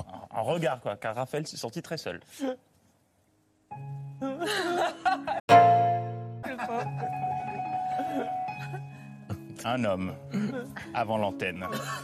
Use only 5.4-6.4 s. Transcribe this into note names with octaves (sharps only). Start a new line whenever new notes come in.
A#2 F3 A#3 F4 A4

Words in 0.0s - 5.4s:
un, un regard, quoi, car Raphaël s'est senti très seul.